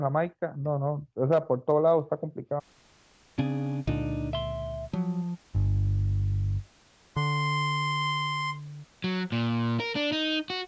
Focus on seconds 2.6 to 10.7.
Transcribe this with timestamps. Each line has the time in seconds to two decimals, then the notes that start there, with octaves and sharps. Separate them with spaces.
3.39 C#3 C4 D4 G#4
3.87 C#2 A#2 D3 D4 D#4
4.33 E5 C6
4.93 F3 F#3
5.55 G1
7.16 D3 C6
9.04 F#3
9.32 A#2
9.80 A#4
9.96 D4
10.12 D#4
10.50 F#4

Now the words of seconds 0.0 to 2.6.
de Jamaica, no, no, o sea, por todos lados está complicado.